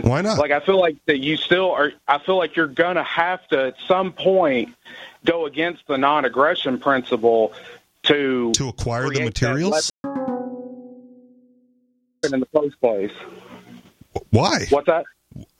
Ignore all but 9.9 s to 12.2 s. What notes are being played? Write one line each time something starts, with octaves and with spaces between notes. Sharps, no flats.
C#4
C4
B3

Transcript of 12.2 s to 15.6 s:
in the first place. Why? What's that?